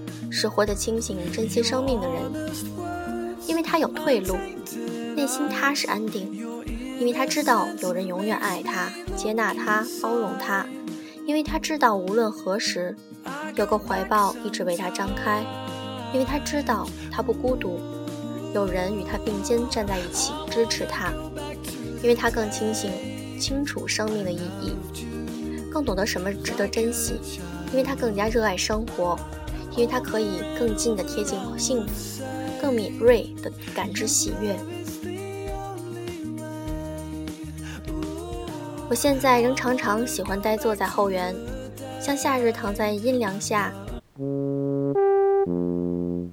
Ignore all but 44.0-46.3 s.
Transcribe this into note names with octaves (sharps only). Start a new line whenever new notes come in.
C#3
G4
F2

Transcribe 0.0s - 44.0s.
是活得清醒、珍惜生命的人。他有退路，内心踏实安定；因为他知道有人永远爱他、接纳他、包容他；因为他知道无论何时，有个怀抱一直为他张开，因为他知道他不孤独，有人与他并肩站在一起支持他，因为他更清醒、清楚生命的意义，更懂得什么值得珍惜，因为他更加热爱生活，因为他可以更近的贴近幸福，更敏锐的感知喜悦。我现在仍常常喜欢呆坐在后园，像夏日躺在阴凉下，